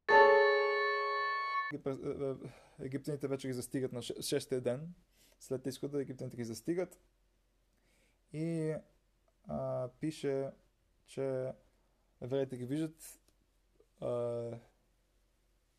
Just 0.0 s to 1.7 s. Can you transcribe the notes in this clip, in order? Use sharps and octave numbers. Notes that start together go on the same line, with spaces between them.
G#4 A4 C#5 C#6 A6